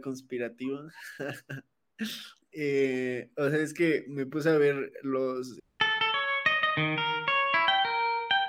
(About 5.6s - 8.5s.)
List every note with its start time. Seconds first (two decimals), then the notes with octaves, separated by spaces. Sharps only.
5.81 A4
6.01 A4
6.14 C#5
6.46 D#5
6.63 D#5
6.77 D#3
6.98 A#4
7.28 C#5
7.54 E4
7.68 G5
7.85 A#4
8.31 G5